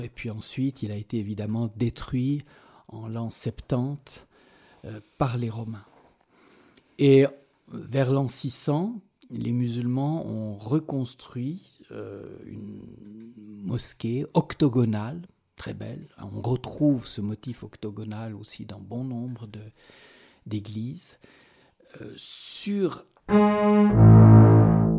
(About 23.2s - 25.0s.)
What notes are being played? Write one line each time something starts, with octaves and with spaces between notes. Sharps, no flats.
G#3
A1